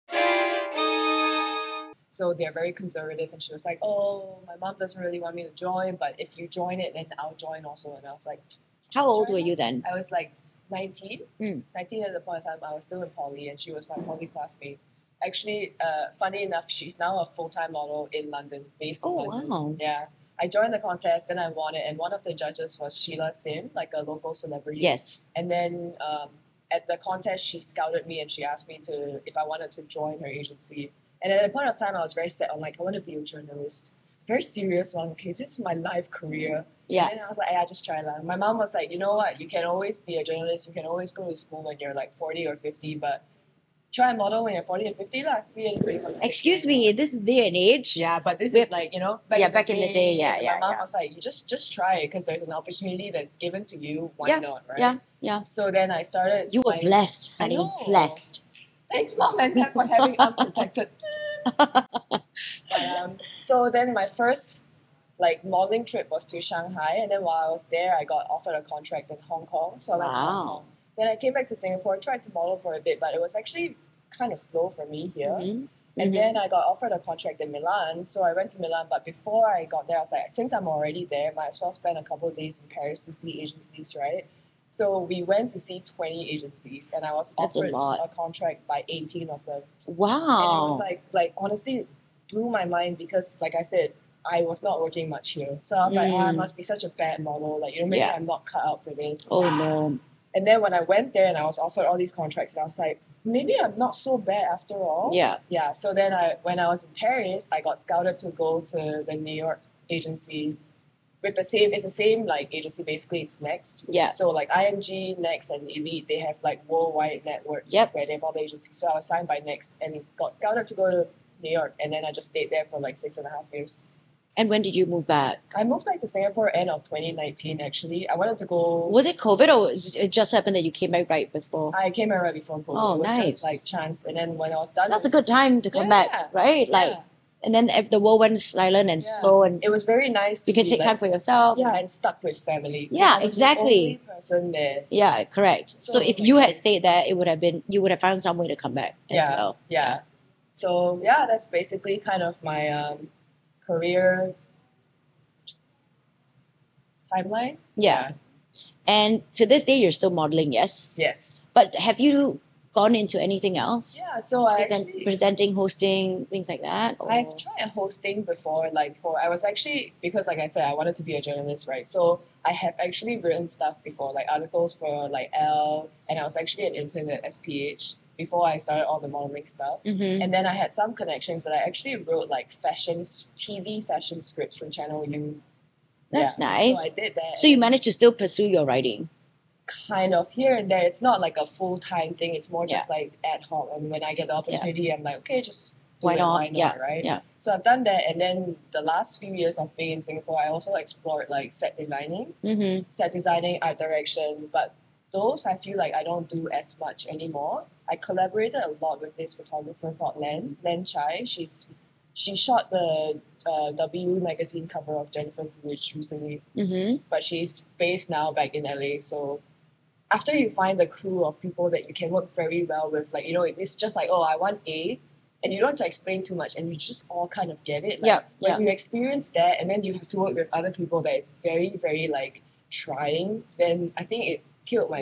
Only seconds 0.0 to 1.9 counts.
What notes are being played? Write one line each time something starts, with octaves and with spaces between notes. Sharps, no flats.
E4 F4 G4 G#4 D5 F5
D#4 A4 G#5 D#6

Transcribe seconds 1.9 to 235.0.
so they're very conservative. And she was like, "Oh, my mom doesn't really want me to join, but if you join it, then I'll join also." And I was like, How old were you then? I was like 19. Mm. 19 at the point of time, I was still in poly, and she was my poly classmate. Actually, uh, funny enough, she's now a full time model in London, based in Oh, London. wow. Yeah. I joined the contest, then I won it, and one of the judges was Sheila Sim, like a local celebrity. Yes. And then um, at the contest, she scouted me and she asked me to if I wanted to join her agency. And at that point of time, I was very set on like I want to be a journalist, very serious one. Okay, this is my life career. Yeah. And I was like, I just try that. My mom was like, you know what? You can always be a journalist. You can always go to school when you're like 40 or 50, but try and model when you're 40 and 50 lah. See anybody from the Excuse me, this day and age. yeah, but this We're- is like you know back Yeah, in back the in the day, yeah, yeah, My mom yeah. was like, you just just try it because there's an opportunity that's given to you. Why Yeah, not, right? Yeah, yeah. So then I started. You were my- blessed, I honey. know. Blessed. Thanks, mom and dad, for having unprotected. um, so then my first like modeling trip was to Shanghai, and then while I was there, I got offered a contract in Hong Kong. So I went to Hong Wow. Kong. Then I came back to Singapore, tried to model for a bit, but it was actually kind of slow for me here. Mhm, And mhm. then I got offered a contract in Milan, so I went to Milan. But before I got there, I was like, since I'm already there, might as well spend a couple of days in Paris to see agencies, right? So we went to see 20 agencies, and I was That's a offered lot. contract by 18 of them. Wow! And it was like, like honestly, blew my mind because, like I said, I was not working much here. So I was like, oh, I Mm. must be such a bad model. Like, you know, maybe Yeah. I'm not cut out for this. oh no. And then when I went there and I was offered all these contracts, and I was like, maybe I'm not so bad after all. Yeah. Yeah. So then I, when I was in Paris, I got scouted to go to the New York agency with the same. It's the same like agency. Basically, it's Next. Yeah. So like IMG, Next, and Elite, they have like worldwide networks Yep. where they have all the agencies. So I was signed by Next and got scouted to go to New York, and then I just stayed there for like six and a half years. And when did you move back? I moved back to Singapore end of 2019. Actually, I wanted to go. Was it COVID or it just happened that you came back right before? I came back right before COVID. Oh, nice. just like chance, and then when I was done, That's a good time to come Yeah. back, right? Like, yeah. and then if the world went silent and Yeah. slow, and it was very nice. To you can take time for yourself. Yeah, and stuck with family. Yeah, I was exactly. The only person there. Yeah, correct. So, So if it's you like had this. stayed there, it would have been you would have found some way to come back as Yeah. well. Yeah. So yeah, that's basically kind of my um, career timeline. Yeah. And to this day, you're still modeling, yes. Yes. But have you gone into anything else? Yeah. So I Present, actually, presenting, hosting, things like that. Or? I've tried hosting before. Like for I was actually because like I said I wanted to be a journalist, right? So I have actually written stuff before, like articles for like Elle, and I was actually an intern at SPH before I started all the modeling stuff. Mhm. And then I had some connections that I actually wrote like fashion TV fashion scripts for Channel U. That's Yeah, nice. So I did that. So you managed to still pursue your writing. kind of here and there. It's not like a full time thing. It's more just like ad hoc. And when I get the opportunity, I'm like, okay, just do Why it. not? Why not? Yeah, Right. yeah. So I've done that, and then the last few years of being in Singapore, I also explored like set designing, Mm-hmm. set designing, art direction. But those I feel like I don't do as much anymore. I collaborated a lot with this photographer called Len Len Chai. She's she shot the uh, W magazine cover of Jennifer Coolidge recently, Mm-hmm. but she's based now back in LA. So after you find the crew of people that you can work very well with, like you know, it's just like oh, I want A, and you don't have to explain too much, and you just all kind of get it. Like, Yeah, When yeah. you experience that, and then you have to work with other people that it's very, very like trying. Then I think it killed my.